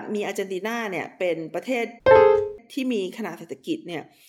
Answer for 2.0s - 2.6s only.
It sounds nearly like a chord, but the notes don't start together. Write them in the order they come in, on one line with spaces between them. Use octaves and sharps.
C5 A4 G#4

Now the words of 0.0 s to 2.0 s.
มีอาร์เจนตินาเนี่ยเป็นประเทศ